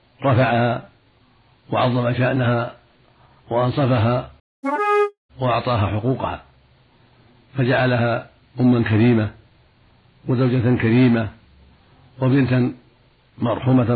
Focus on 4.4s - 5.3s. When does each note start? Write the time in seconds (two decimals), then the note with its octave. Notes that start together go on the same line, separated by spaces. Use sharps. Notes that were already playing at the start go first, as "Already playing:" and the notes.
4.62 C#4
4.70 D4
4.77 G#4